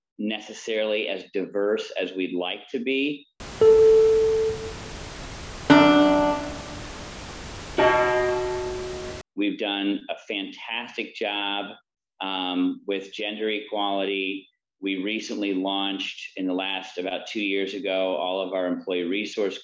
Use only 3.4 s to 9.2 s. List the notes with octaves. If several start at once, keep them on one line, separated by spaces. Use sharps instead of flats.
A4
F#2 D4
F#4 D#5 A5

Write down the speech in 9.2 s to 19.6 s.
we've done a fantastic job um, with gender equality. We recently launched in the last about two years ago all of our employee resource